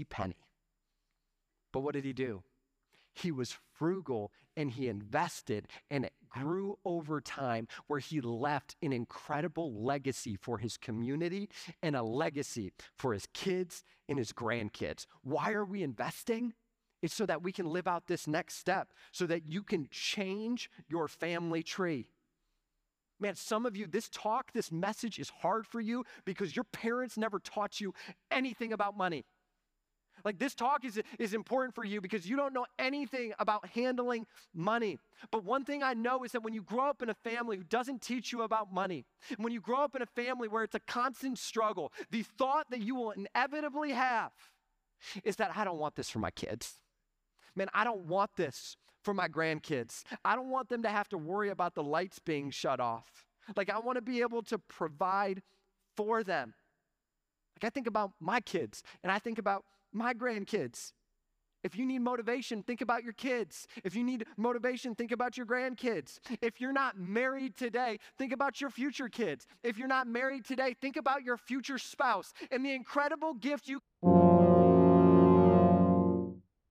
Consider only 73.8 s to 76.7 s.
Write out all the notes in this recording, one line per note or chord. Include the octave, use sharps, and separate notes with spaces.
F#2 A#2 F3